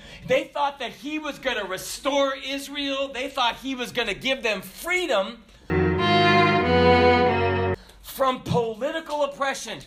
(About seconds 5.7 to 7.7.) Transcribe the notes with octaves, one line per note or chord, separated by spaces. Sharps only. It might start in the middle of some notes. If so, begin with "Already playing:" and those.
Already playing: F2 D#3 F#3
G#2 D#3 F#3 F4
F2 F3 G#3 B3
F#2 C#3 F#3 A#3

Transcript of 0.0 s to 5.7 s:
They thought that he was going to restore Israel. They thought he was going to give them freedom